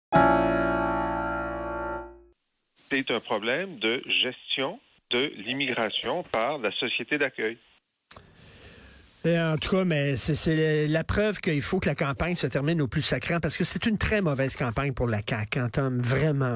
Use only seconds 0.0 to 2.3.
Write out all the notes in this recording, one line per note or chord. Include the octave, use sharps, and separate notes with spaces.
A#1 C#4 E4 G#5